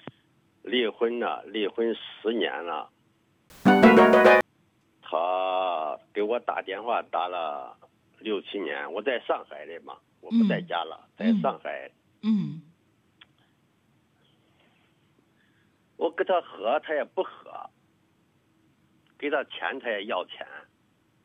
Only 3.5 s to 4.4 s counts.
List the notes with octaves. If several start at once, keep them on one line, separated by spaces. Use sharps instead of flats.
G3 B3 D4 F#5
A3 A#3 F#4 B4 E5 F5
F#4 A#4 C#5 D#5
F#4 B4 C#5 D#5
F#4 B4 C5 D5 D#5 G#5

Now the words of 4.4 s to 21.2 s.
他给我打电话打了六七年，我在上海的嘛，我不在家了，在上海。嗯。我跟他喝，他也不喝，给他钱他也要钱。